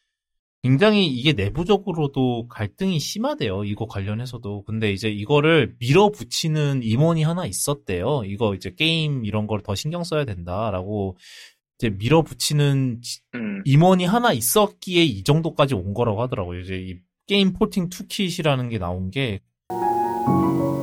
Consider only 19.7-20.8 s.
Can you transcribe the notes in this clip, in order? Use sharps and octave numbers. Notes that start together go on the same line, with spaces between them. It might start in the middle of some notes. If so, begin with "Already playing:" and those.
Already playing: A#2 F#3 F#5 G#5 A#5
G#5
A#5
F#2 C#3 E3 C#6
B5
C#5